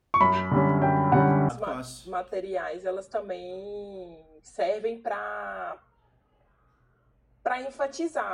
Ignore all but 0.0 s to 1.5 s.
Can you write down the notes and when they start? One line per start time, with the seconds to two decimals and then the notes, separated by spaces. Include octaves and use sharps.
0.14 C#6
0.21 F#2 B5
0.51 D3 G3 C#4
0.82 F#2 G5
1.12 D3 G3 C#4 F#5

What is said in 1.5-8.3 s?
ma- materiais, elas também servem para para enfatizar,